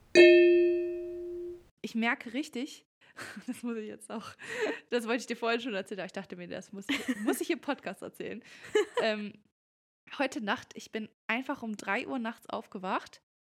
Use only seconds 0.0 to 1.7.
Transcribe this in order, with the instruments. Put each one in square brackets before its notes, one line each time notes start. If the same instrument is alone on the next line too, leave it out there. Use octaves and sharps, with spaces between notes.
[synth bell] F4 D#5 E7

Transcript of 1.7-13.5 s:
ich merke richtig, das muss ich jetzt auch, das wollte ich dir vorhin schon erzählen, aber ich dachte mir, das muss ich, muss ich im Podcast erzählen. ähm, heute Nacht, ich bin einfach um 3 Uhr nachts aufgewacht